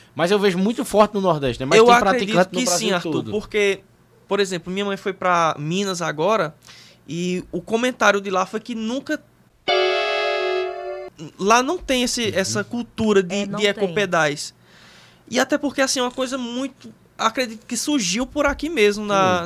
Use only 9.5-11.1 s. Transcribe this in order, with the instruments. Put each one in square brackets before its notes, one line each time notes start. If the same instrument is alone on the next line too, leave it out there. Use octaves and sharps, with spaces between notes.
[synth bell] F#4 D5 F5 [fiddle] G#4 E5